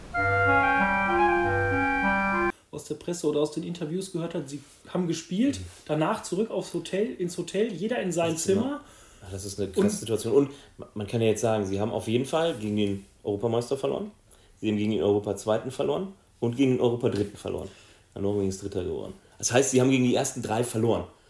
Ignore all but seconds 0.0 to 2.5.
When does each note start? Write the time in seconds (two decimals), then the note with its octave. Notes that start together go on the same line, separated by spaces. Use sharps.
0.15 G2 F5
0.47 C#4
0.62 G5
0.78 G3
1.09 F4 G5
1.18 G#5
1.28 G5
1.40 G2
1.71 C#4
2.02 G3
2.33 F4